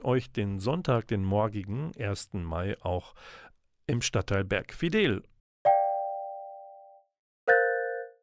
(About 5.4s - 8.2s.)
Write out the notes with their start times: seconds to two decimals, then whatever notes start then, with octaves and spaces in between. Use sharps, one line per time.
5.65 D5 F5 G5
7.48 A#4 C5 F5 F#6 G6 A6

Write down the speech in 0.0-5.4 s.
euch den Sonntag, den morgigen 1. Mai, auch im Stadtteil Bergfidel